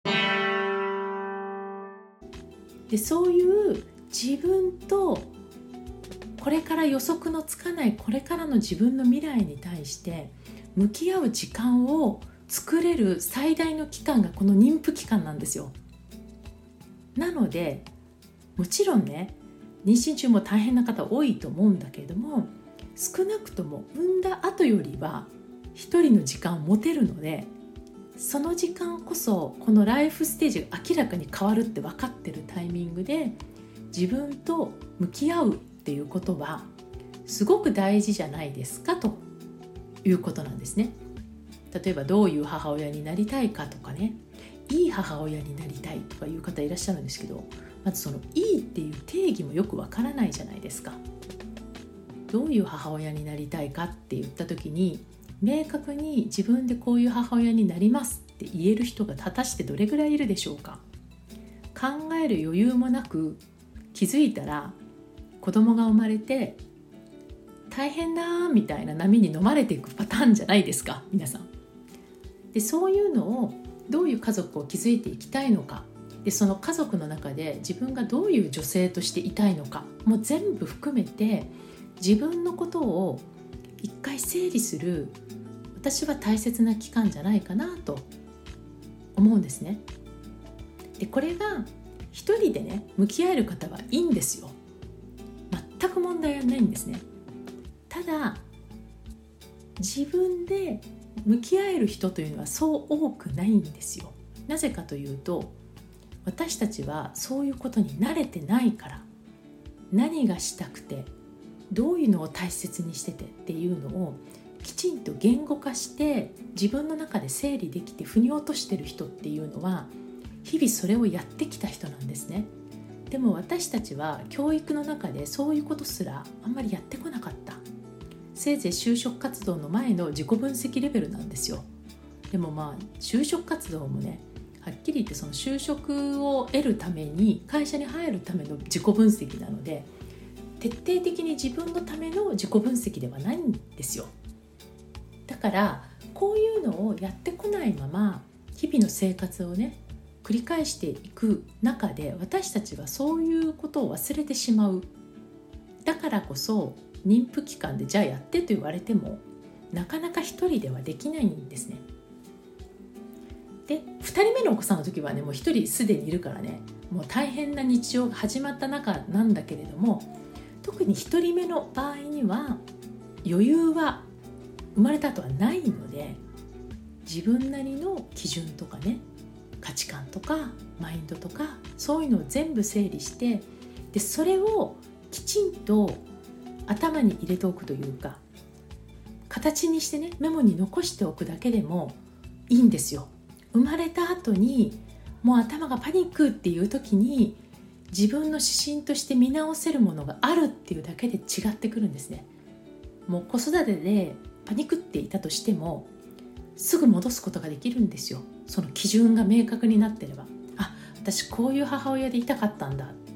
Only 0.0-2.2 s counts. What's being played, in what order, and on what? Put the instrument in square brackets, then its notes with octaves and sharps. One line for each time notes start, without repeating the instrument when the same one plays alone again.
[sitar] G3 A3